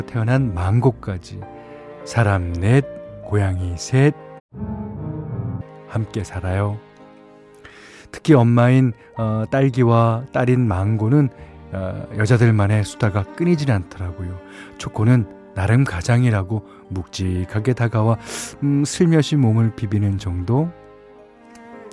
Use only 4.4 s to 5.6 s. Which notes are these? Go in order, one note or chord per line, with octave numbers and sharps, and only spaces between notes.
C#2 F#2 A2 C3 G#3 A3
G1 D2 B2 D3 D#3 A3
A#1 G2 C3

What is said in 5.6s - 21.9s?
함께 살아요. 특히 엄마인 어, 딸기와 딸인 망고는 어, 여자들만의 수다가 끊이질 않더라고요. 초코는 나름 가장이라고 묵직하게 다가와 음, 슬며시 몸을 비비는 정도.